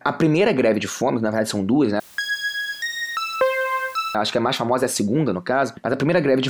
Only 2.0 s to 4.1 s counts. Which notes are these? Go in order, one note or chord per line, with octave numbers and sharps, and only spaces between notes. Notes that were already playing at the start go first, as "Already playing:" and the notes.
G#6
A#6
E6
C5
E6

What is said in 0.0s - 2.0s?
A primeira greve de fome, na verdade são duas, né?